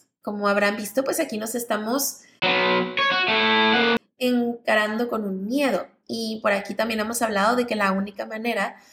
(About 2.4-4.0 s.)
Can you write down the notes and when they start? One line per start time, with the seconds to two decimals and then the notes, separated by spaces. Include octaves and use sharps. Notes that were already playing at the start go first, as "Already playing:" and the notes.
2.43 F#3 B3
2.99 C#5
3.11 F#4
3.28 A3 E4
3.74 A#3 F#5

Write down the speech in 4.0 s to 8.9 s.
encarando con un miedo. Y por aquí también hemos hablado de que la única manera